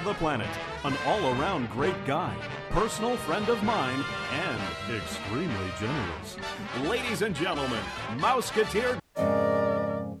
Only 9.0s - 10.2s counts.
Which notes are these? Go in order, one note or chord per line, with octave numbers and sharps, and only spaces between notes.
F2 G#2 C#3 A#4 D5 D#5